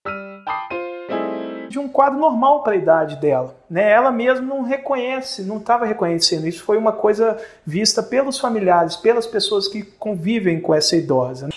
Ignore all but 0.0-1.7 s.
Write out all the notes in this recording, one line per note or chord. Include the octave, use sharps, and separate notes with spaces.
G3 E6 F6 D#7
G5 A5 B5 D6 D#6 C7
F4 C5 D#7
G3 A3 C4 D#4 E4 G#4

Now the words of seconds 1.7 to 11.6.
de um quadro normal para a idade dela. Né? Ela mesma não reconhece, não estava reconhecendo. Isso foi uma coisa vista pelos familiares, pelas pessoas que convivem com essa idosa.